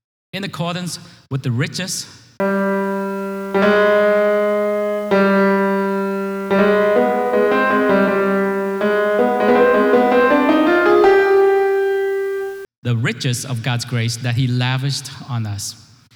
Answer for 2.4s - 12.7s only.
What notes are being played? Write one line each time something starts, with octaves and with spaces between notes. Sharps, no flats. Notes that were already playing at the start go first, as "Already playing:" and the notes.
Already playing: G3
G3
G#3
G3
G3
G#3
B3
G#3
C4
G#3
G3
G3
G#3
B3
G#3
B3
C4
G#3
B3
C4
D4
D#4
F4
G#4
G4